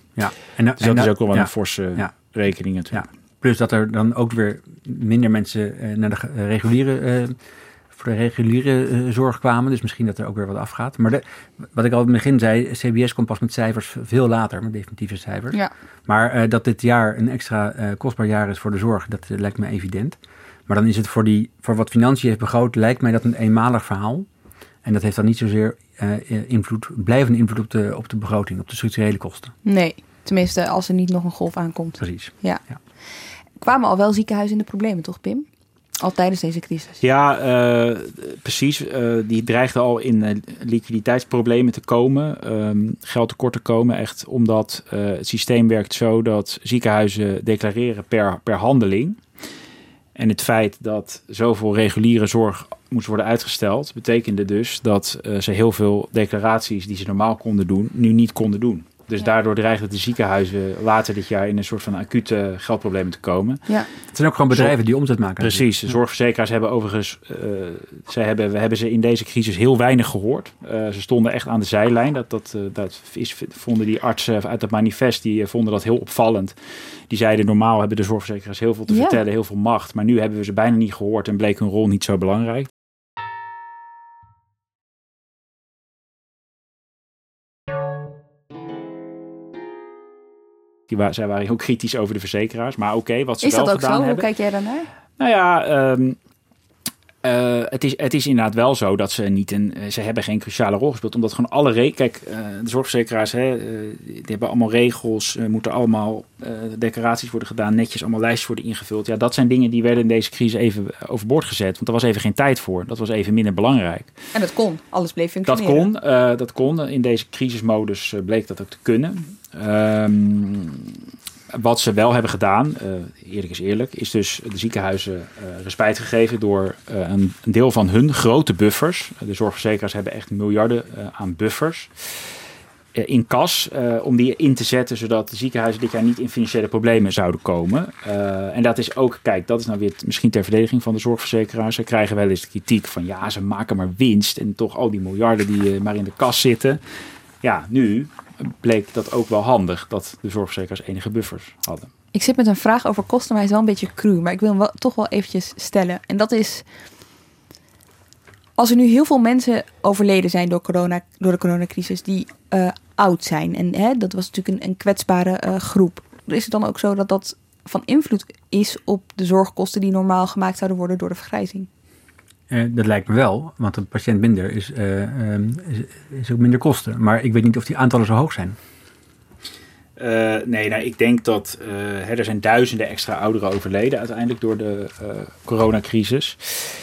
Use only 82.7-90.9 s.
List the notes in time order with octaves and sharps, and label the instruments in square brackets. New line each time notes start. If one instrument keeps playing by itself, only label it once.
[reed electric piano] A#5 E6 A6
[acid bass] D3 [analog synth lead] C#5
[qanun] D3 E3
G#3 C4 F#5
F4 G#4 G5 A#5